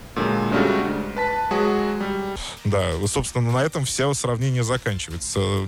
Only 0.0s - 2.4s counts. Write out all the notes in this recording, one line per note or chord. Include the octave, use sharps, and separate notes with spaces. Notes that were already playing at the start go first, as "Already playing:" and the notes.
A#2 D3 F#3 G#3
G#2 C#3 G3 A3 D4 F#4
G#2
B4 A5 B6
F#3 G#3 F#4 G#4
G3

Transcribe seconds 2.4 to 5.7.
Да, собственно, на этом все сравнение заканчивается.